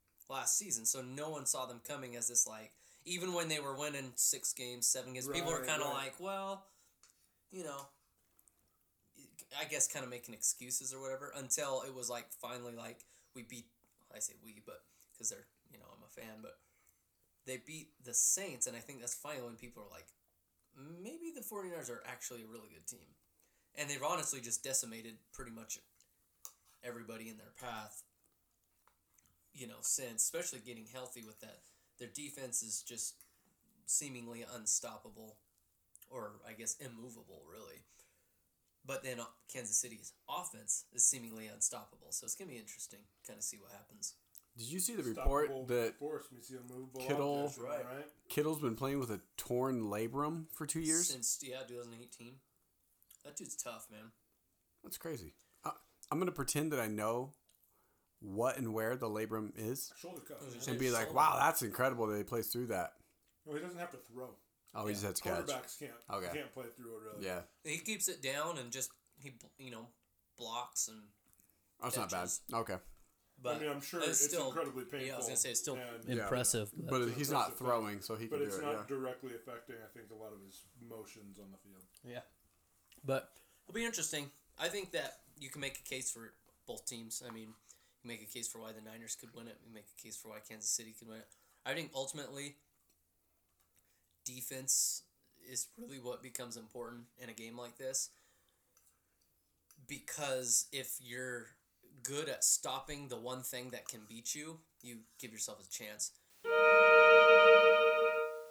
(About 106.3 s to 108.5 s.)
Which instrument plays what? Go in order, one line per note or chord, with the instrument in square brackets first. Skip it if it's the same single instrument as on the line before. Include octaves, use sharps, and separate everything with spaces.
[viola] A#4 D#5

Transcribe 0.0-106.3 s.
last season, so no one saw them coming as this like. Even when they were winning six games, seven games, people were kind of right. like, well, you know, I guess kind of making excuses or whatever. Until it was like finally like we beat. I say we, but because they're you know I'm a fan, but they beat the Saints, and I think that's finally when people are like, maybe the 49ers are actually a really good team. And they've honestly just decimated pretty much everybody in their path, you know, since, especially getting healthy with that. Their defense is just seemingly unstoppable, or I guess immovable, really. But then uh, Kansas City's offense is seemingly unstoppable. So it's going to be interesting kind of see what happens. Did you see the report Stoppable that force means you Kittle- objects, am I Right. right? Kittle's been playing with a torn labrum for two years? Since, yeah, 2018. That dude's tough, man. That's crazy. I, I'm gonna pretend that I know what and where the labrum is, Shoulder cuff. Those are man. Same and be like, shoulder. "Wow, that's incredible that he plays through that." No, he doesn't have to throw. Oh, he just had to catch. Quarterbacks can't. Okay. Can't play through it really. Yeah, He keeps it down and just, he, you know, blocks and. Oh, that's not bad. Okay, But I mean, I'm sure it's it's, still, incredibly painful. Yeah, I was going to say it's still and- Yeah. impressive. But, but he's not impressive throwing, so he but can it's do it. not Yeah. directly affecting, I think, a lot of his motions on the field. yeah. But it'll be interesting. I think that you can make a case for both teams. I mean, you make a case for why the Niners could win it. You make a case for why Kansas City could win it. I think ultimately, defense is really what becomes important in a game like this. Because if you're good at stopping the one thing that can beat you, you give yourself a chance.